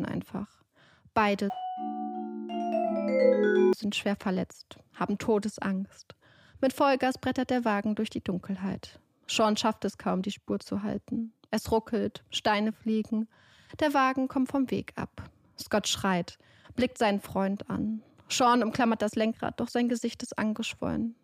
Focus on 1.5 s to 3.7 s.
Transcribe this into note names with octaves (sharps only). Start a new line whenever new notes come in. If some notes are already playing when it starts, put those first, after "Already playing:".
Already playing: F#5
A3 D4 F4
A3 D4 F4
A3 D4 F4 F5
F5
E5
G#3 B3 E4
D5
C5
G#3 B3 E4 B4
G#4
F#4
G#3 B3 F#4